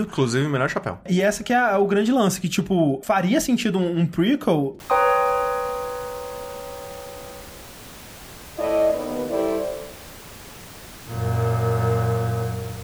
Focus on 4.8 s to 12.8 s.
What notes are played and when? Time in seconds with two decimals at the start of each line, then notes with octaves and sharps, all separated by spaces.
4.90 B4 C#5 G5 A#5 C6 D#6
8.58 A2 E4 D5 D#5
8.92 D#2 B3
9.29 G3 E4 A4 C5 D5
11.09 F#2 A#2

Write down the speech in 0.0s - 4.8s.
Inclusive, o melhor chapéu. E essa que é a- o grande lance, que, tipo, faria sentido um, um prequel